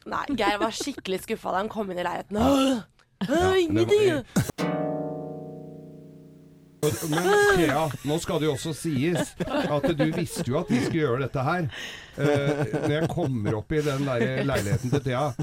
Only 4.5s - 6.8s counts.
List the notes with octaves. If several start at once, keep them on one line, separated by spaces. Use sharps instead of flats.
F#2 D#3 F3 A3 B3 D4